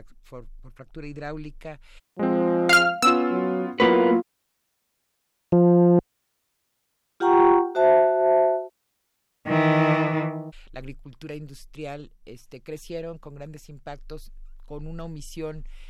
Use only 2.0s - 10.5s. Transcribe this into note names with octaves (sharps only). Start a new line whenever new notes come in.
F3 G#3 C4
F5 F6
B3 C#4 F4 E6
F#3
F#3 A#3 B3 E4 F4 B4
F3
F4 G4 F#5 G5 A#5 C#6
F#4 C5 E5 A5
D#3 E3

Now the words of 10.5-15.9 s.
la agricultura industrial, este, crecieron con grandes impactos con una omisión